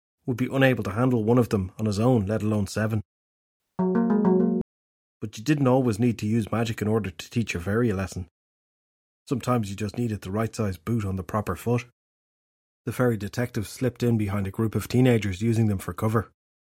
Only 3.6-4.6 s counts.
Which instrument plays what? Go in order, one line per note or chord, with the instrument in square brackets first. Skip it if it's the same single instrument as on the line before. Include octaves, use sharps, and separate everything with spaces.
[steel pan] F#3
A#3
G#3
F#3
A#3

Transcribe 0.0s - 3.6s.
would be unable to handle one of them on his own, let alone seven.